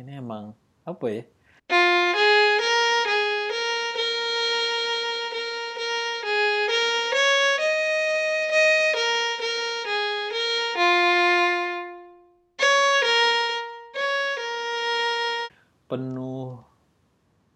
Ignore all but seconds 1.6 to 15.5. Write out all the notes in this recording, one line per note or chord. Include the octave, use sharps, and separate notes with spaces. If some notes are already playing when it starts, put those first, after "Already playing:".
F4
G#4
A#4
G#4
A#4
A#4
A#4
A#4
G#4
A#4
C#5
D#5
D#5
A#4
A#4
G#4
A#4
F4
C#5
A#4
C#5
A#4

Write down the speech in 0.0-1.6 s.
Ini emang apa ya?